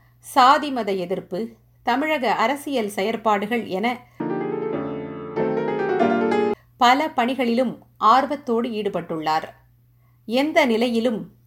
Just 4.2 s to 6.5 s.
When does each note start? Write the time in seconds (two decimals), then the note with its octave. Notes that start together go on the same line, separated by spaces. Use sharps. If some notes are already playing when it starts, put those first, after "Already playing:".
Already playing: D3 F3 A#3 D#4
4.30 G4
4.41 G#4
4.52 A4
4.62 A4
4.73 F2 D3 F3 A3 C#4
5.36 D#3 F#3 A3 C4 A4
5.57 A#4
5.68 G#4
5.79 G4
5.89 F#4
5.99 A#2 G3 A#3 D4 F4
6.10 F4
6.21 A4
6.31 G#4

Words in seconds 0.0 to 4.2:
சாதி மத எதிர்ப்பு தமிழக அரசியல் செயற்பாடுகள் என